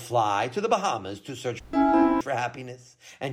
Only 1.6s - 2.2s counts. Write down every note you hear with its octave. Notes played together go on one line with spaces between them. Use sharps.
C#4 E4
C4 E4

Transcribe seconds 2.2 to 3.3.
for happiness. And